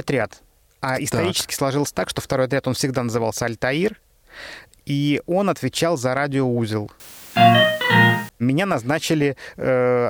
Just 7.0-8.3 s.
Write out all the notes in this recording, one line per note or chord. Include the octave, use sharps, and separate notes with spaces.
A#2 F#3 A#3 F5
D#5
B4
A#2 F3 G#3 A#4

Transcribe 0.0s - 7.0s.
отряд. А исторически так. сложилось так, что второй отряд, он всегда назывался «Альтаир», и он отвечал за радиоузел.